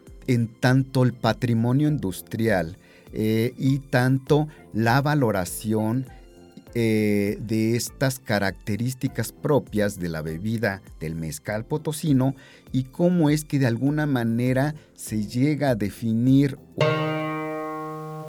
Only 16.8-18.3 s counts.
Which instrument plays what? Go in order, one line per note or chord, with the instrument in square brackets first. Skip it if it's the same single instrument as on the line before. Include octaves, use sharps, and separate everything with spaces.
[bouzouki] D#3